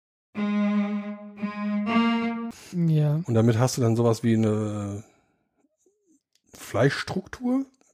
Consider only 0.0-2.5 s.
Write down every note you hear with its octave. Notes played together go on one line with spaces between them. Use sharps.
G#3
G#3
A#3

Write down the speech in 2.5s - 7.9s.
Ja. Und damit hast du dann sowas wie eine Fleischstruktur?